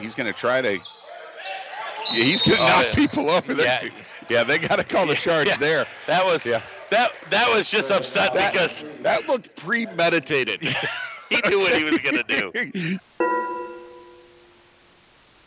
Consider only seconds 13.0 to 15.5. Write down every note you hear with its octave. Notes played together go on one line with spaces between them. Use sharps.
F4 B4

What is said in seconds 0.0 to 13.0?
He's going to try to. Yeah, he's going to Oh, knock yeah. people over there. Yeah. Yeah, they got to call the charge there. That was Yeah. that that was just upset That- because That looked premeditated. he knew what he was going to do.